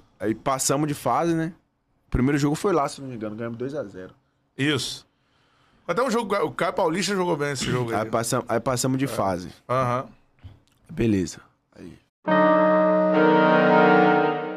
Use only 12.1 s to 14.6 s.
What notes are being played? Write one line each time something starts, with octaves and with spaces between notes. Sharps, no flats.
D3 F#3 D#4 D#5
D3 D#3 B3 A#4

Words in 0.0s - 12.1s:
Aí passamos de fase, né? O primeiro jogo foi lá, se não me engano, ganhamos 2x0. Isso. Até um jogo. O Caio Paulista jogou bem esse jogo aí. Aí, passam, aí passamos de fase. Aham. Beleza. Aí